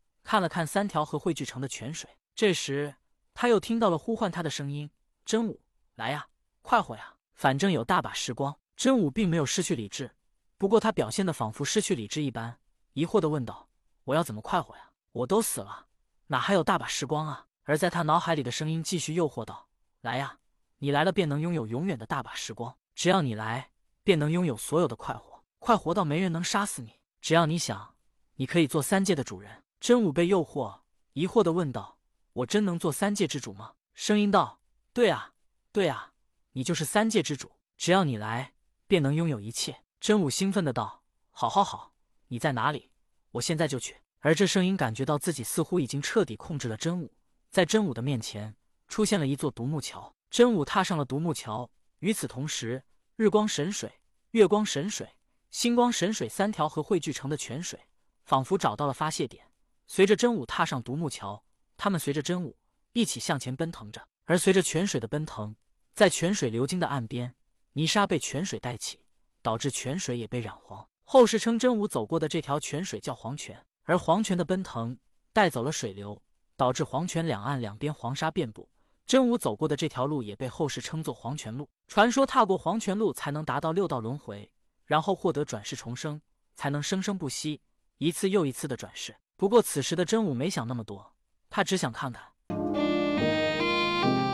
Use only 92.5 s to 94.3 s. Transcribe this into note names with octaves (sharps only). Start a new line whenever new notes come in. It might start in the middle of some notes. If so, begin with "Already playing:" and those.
Already playing: G#2 F3 G#3 D4
D4
G#2 D#3 A#3 D#4
F4
C3 F3 G#3 C4 G4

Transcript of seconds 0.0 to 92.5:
看了看三条河汇聚成的泉水。这时，他又听到了呼唤他的声音：“真武，来呀，快活呀，反正有大把时光。”真武并没有失去理智，不过他表现的仿佛失去理智一般，疑惑的问道：“我要怎么快活呀？我都死了，哪还有大把时光啊？”而在他脑海里的声音继续诱惑道：“来呀，你来了便能拥有永远的大把时光，只要你来。”便能拥有所有的快活，快活到没人能杀死你。只要你想，你可以做三界的主人。真武被诱惑，疑惑的问道：“我真能做三界之主吗？”声音道：“对啊，对啊，你就是三界之主。只要你来，便能拥有一切。”真武兴奋的道：“好，好，好！你在哪里？我现在就去。”而这声音感觉到自己似乎已经彻底控制了真武，在真武的面前出现了一座独木桥。真武踏上了独木桥，与此同时。日光神水、月光神水、星光神水三条河汇聚成的泉水，仿佛找到了发泄点。随着真武踏上独木桥，他们随着真武一起向前奔腾着。而随着泉水的奔腾，在泉水流经的岸边，泥沙被泉水带起，导致泉水也被染黄。后世称真武走过的这条泉水叫黄泉。而黄泉的奔腾带走了水流，导致黄泉两岸两边黄沙遍布。真武走过的这条路也被后世称作黄泉路。传说踏过黄泉路才能达到六道轮回，然后获得转世重生，才能生生不息，一次又一次的转世。不过此时的真武没想那么多，他只想看看